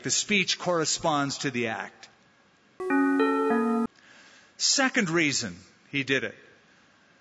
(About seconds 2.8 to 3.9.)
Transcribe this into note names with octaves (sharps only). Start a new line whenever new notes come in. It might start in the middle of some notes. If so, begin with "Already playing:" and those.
Already playing: F#4
C#4
A4
A#3